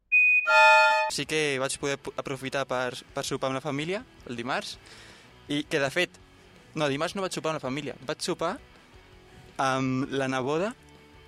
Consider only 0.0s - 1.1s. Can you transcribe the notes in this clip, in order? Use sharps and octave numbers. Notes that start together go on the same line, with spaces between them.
D#7
D#5 A5 F6